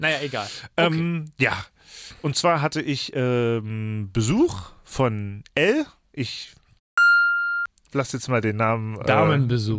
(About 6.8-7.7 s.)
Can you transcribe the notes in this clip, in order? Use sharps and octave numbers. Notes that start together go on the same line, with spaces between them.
F6